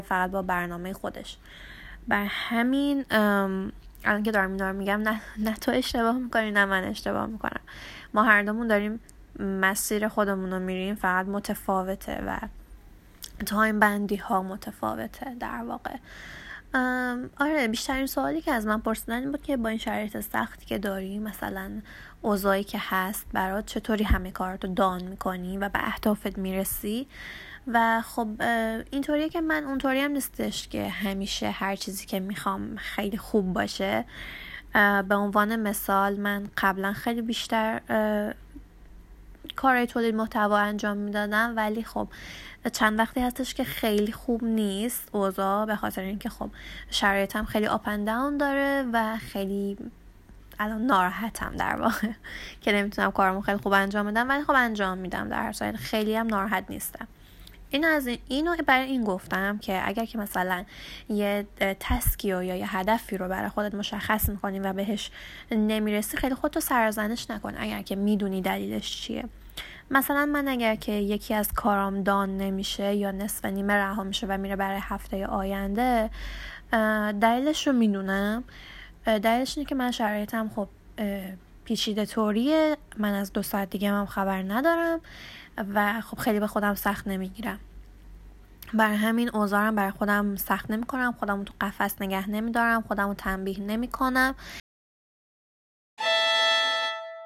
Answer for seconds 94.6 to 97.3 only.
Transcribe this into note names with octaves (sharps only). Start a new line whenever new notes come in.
E5 A5